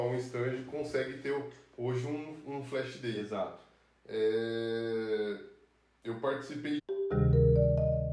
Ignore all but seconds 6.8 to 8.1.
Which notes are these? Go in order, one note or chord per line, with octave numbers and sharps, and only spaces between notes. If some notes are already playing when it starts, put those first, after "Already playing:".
G4
D2 C3 D#3 G3 G#4
A#4
D5
D#5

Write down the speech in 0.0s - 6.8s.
um stand, consegue ter hoje um, um flash day. Exato. É, eu participei